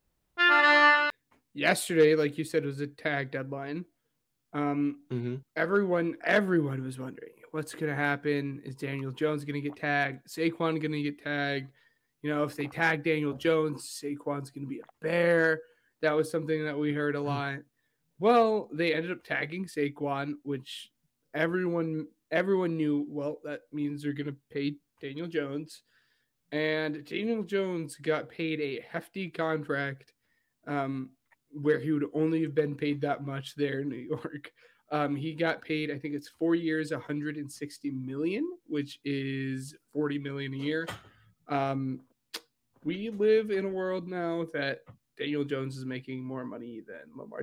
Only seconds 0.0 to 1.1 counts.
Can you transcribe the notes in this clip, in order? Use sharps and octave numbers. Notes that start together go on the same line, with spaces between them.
F4
D4
D4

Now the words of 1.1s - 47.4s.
yesterday, like you said, was a tag deadline. Um, mhm. everyone everyone was wondering what's going to happen. Is Daniel Jones going to get tagged? Saquon going to get tagged? You know, if they tag Daniel Jones, Saquon's going to be a bear. That was something that we heard a lot. Well, they ended up tagging Saquon, which everyone everyone knew. Well, that means they're going to pay Daniel Jones, and Daniel Jones got paid a hefty contract. Um, where he would only have been paid that much there in New York. Um, he got paid, I think it's four years, 160 million, which is 40 million a year. Um, we live in a world now that Daniel Jones is making more money than Lamar